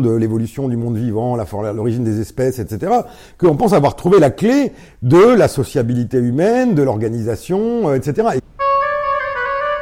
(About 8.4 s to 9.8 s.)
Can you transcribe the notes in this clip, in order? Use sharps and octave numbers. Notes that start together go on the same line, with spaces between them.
C#5
D5
C#5
D5
C5
C#5
B4
C#5
D5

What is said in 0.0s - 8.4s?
de l'évolution du monde vivant, l'origine des espèces, etc., qu'on pense avoir trouvé la clé de la sociabilité humaine, de l'organisation, euh, etc., et